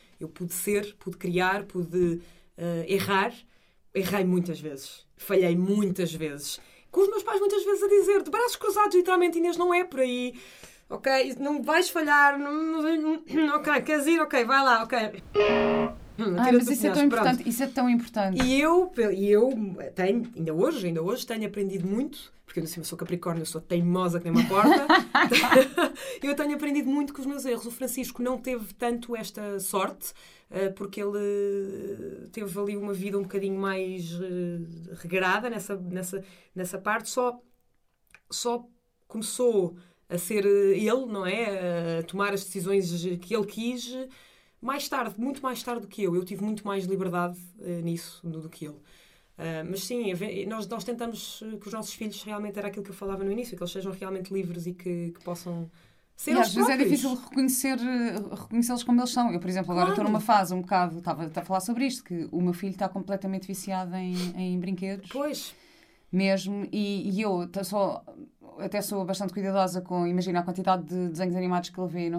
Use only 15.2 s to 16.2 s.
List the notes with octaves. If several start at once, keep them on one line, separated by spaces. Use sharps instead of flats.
A#3 G#4 C#5 D#5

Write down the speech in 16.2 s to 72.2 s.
Ah, mas isso é tão importante, isso é tão importante. E eu, e eu tenho, ainda hoje, ainda hoje tenho aprendido muito, porque eu assim, sou Capricórnio, eu sou teimosa que nem uma porta, eu tenho aprendido muito com os meus erros. O Francisco não teve tanto esta sorte, eh, porque ele teve ali uma vida um bocadinho mais eh, regrada nessa, nessa, nessa parte, só, só começou a ser eh, ele, não é? A tomar as decisões que ele quis mais tarde, muito mais tarde do que eu. Eu tive muito mais liberdade uh, nisso do, do, que ele. Uh, mas sim, nós, nós tentamos que os nossos filhos realmente era aquilo que eu falava no início, que eles sejam realmente livres e que, que possam ser e às vezes é difícil reconhecer, reconhecê-los como eles são. Eu, por exemplo, agora claro. estou numa fase um bocado, estava, estava a falar sobre isto, que o meu filho está completamente viciado em, em brinquedos. Pois. Mesmo, e, e eu só até sou bastante cuidadosa com, imagina, a quantidade de desenhos animados que ele vê, não